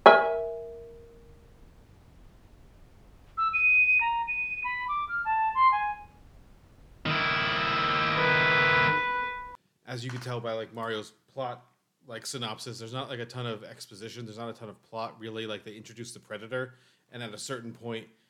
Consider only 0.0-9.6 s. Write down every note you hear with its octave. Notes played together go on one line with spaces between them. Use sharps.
A#4 E5 G#5
E6
D#7
A#5
D#7
B5
D6
F6
A5
C6
G#5
D#3 E4
B4